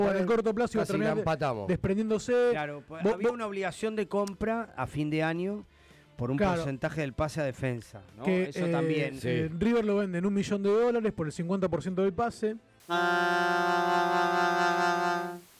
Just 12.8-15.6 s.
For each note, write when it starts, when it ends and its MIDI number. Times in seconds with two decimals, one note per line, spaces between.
12.91 15.38 53
12.91 15.38 54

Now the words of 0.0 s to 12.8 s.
o en el corto plazo iba a Casi la terminar de- empatamos. desprendiéndose. Claro, pues, Vos- había vos- una obligación de compra a fin de año por un Claro. porcentaje del pase a defensa. ¿no? que Eso eh, también. eh, River lo vende en un millón de dólares por el 50% del pase.